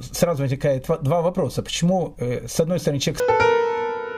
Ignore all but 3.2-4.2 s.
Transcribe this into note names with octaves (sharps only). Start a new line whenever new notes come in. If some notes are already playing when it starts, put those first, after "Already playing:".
Already playing: B4
A4
A#4